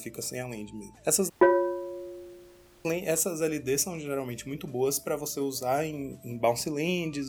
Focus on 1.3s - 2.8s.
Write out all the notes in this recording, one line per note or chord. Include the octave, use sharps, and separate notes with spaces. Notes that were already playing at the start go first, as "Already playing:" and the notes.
F4 C#5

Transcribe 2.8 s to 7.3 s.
essas LDs são geralmente muito boas para você usar em, em bounce lands,